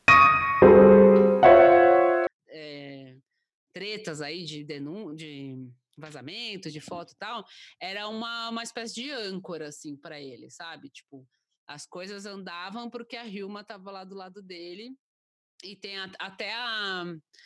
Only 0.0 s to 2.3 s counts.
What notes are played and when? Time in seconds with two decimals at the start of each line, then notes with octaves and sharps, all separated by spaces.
0.08 C#6 D#6 A#6 D#7
0.62 G3 C4 F#4 G#4 A4 C5
1.43 F4 C5 C#5 E5 F#5